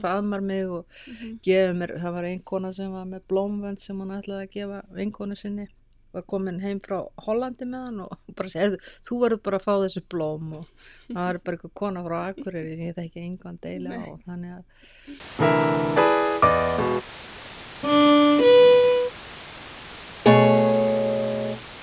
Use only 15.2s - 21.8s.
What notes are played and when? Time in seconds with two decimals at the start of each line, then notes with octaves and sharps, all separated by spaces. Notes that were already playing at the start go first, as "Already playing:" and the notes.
15.39 F1 D3 E3 A#4 E5
15.96 E4 G#4 B4 D5 A5
16.42 E2 D5 D#5 D6
16.78 E1 B2
17.86 D4
18.42 B4
20.26 B2 A3 G#4 C#5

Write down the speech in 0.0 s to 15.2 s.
faðmar mig og Mhm. gefur mér, það var ein kona sem var með blómvönd sem hún ætlaði að gefa vinkonu sinni var komin heim frá Hollandi með hann og bara segði, þú verður bara að fá þessi blóm og það var bara eitthvað kona frá Akureyri sem ég þekki engan deili á þannig að